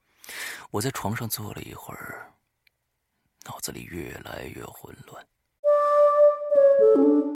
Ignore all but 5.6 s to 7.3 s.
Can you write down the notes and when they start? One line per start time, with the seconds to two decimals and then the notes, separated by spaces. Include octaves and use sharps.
5.65 D5
6.50 D5
6.57 C#5
6.80 A4
6.96 C#4
7.04 D4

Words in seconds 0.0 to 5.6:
我在床上坐了一会儿，脑子里越来越混乱，